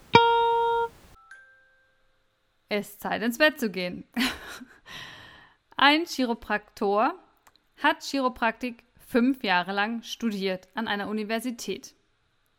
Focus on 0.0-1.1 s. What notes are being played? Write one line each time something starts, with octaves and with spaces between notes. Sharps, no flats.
A#4